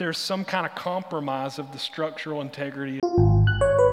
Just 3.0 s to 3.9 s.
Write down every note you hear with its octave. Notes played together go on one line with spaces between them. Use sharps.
F4
G#1
F#6
C#5
B4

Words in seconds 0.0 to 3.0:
there's some kind of compromise of the structural integrity